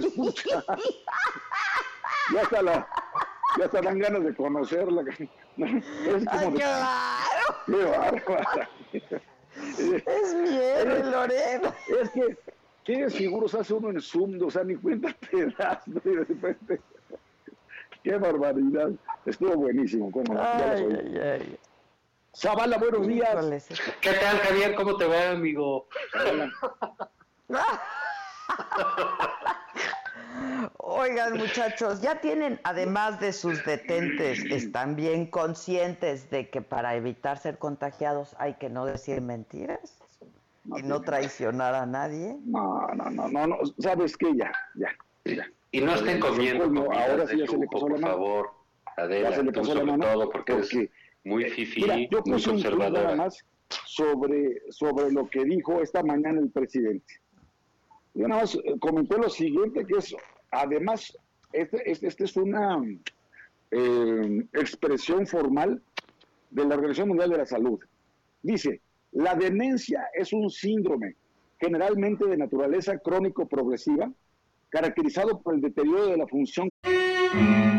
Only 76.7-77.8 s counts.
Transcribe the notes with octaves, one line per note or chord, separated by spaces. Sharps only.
F#4
A2 G#3